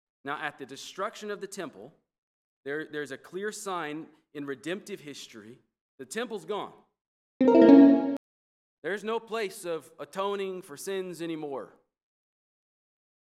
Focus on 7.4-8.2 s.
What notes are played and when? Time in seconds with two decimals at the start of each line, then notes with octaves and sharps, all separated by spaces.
7.41 C4
7.48 A#4
7.55 E4
7.62 A#3
7.68 C#4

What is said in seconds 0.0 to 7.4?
Now, at the destruction of the temple, there, there's a clear sign in redemptive history the temple's gone.